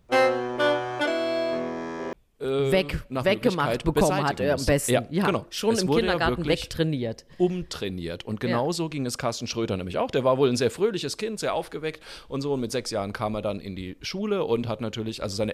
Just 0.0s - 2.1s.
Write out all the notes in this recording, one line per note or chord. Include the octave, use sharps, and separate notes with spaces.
B2 C4
B2 D4
D4
B2 E4
E2
C3